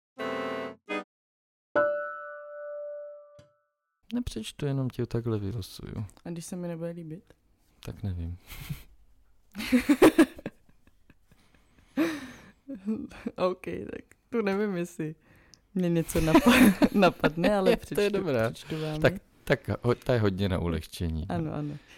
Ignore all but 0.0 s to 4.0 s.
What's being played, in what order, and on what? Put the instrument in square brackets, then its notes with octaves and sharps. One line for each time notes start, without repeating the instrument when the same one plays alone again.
[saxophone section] F#2 C3 A3 B3 C4
G3 B3 D4 D#4 G#4
[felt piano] D5 E6 F#6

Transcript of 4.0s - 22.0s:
Nepřečtu, jenom ti ho takhle vylosuju. A když se mi nebude líbit? Tak nevím. OK, tak tu nevím, jestli mě něco napa- napadne, ale To je přečtu, dobrá. přečtu vám. Tak-. Tak ho- ta je hodně na ulehčení. Ano, ano.